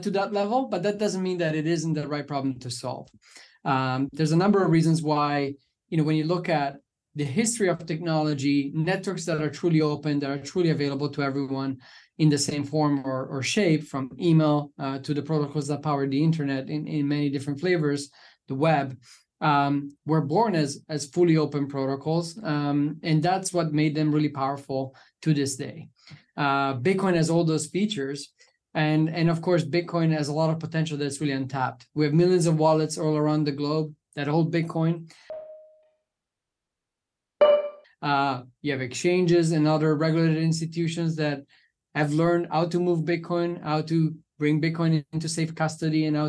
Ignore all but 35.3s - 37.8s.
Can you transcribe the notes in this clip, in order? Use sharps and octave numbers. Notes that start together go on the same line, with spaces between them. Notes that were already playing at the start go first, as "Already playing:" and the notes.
Already playing: D#5
D5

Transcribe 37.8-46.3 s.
Uh, you have exchanges and other regulated institutions that have learned how to move Bitcoin, how to bring Bitcoin into safe custody, and how